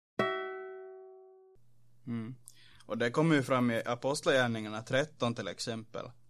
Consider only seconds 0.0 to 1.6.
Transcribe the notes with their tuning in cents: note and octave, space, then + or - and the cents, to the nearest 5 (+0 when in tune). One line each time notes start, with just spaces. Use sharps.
F#4 +40 E5 +0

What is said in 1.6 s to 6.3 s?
Mm. Och det kommer ju fram i Apostlagärningarna 13 till exempel.